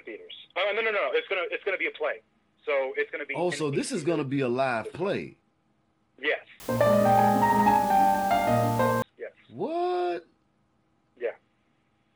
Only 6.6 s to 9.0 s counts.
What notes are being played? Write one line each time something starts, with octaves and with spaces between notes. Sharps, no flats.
A#2 C5
D5
G#3
D#5
A#2 G5
G#3 G#5
C4
A#5
G#3
A#5
D4 G#5
G3
G5
D4
D4 G5
D4 F5
A#2 D#5
D4
A#3 C5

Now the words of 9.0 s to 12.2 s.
Yes. What? Yeah.